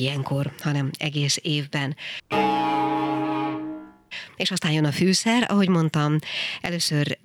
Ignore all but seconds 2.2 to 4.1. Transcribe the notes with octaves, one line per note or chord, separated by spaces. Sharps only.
C2 C#3 D#4 A4 D#5 G#5